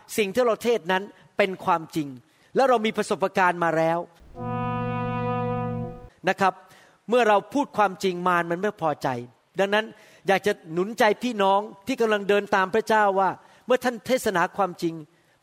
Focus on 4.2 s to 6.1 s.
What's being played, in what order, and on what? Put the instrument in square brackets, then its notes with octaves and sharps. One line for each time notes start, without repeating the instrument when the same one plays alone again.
[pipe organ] A#2 E3 A#3 [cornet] B3